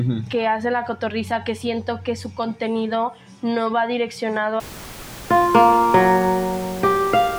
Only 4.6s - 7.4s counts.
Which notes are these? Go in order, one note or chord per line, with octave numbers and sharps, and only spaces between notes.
F4
A#3
F#3
G4
F5